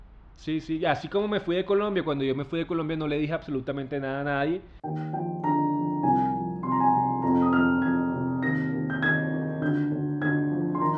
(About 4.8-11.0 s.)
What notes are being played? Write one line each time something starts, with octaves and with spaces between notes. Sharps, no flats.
D#2 G5
F3 G5
D3 A#5
F3
C2 G#5
F3
C3 C6
A#5
G#5
A#5
C3
F2 A#5
D#6
F2 F6
F2 G#6
C3
D#2 A#6
D#2
G6
D#2 G#6
D#3
D2 G6
D2
D2 G#6
F3
C6
D#3 A#5